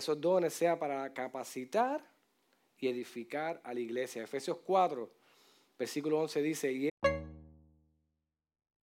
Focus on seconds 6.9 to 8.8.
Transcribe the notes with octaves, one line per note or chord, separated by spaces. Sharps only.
D#2 C#5 C7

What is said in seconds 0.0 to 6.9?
esos dones sean para capacitar y edificar a la iglesia. Efesios 4, Versículo 11 dice, y